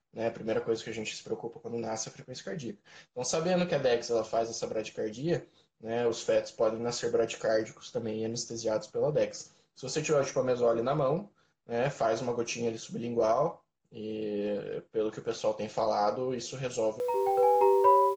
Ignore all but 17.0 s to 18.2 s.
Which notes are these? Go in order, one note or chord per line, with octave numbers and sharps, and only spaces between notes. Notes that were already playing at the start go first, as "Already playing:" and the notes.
Already playing: B4
A#5
G4
G5
B4
G#5
G4 A#5
C#5 B5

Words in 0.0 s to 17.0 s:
Né? A primeira coisa que a gente se preocupa quando nasce é a frequência cardíaca. Então, sabendo que a DEX ela faz essa bradicardia, né, os fetos podem nascer bradicárdicos também anestesiados pela DEX. Se você tiver o tipamezole na mão, né, faz uma gotinha ali sublingual e, pelo que o pessoal tem falado, isso resolve